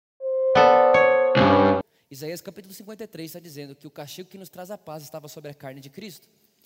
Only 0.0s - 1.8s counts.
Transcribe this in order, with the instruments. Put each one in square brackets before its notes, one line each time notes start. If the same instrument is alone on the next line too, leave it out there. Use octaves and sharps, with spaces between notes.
[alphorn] C5
[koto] B3 A4 [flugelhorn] D5
[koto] C#5
[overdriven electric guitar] C2 G2 [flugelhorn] C#4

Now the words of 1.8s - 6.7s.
Isaías capítulo 53 está dizendo que o castigo que nos traz a paz estava sobre a carne de Cristo.